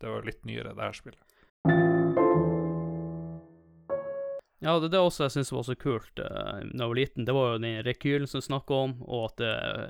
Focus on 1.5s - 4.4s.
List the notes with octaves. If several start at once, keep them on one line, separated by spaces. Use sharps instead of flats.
A1 F4 A6
D4 E4 F4 A4 C5 C6
E2
C#5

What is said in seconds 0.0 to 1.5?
Det var litt nyere, det her spillet.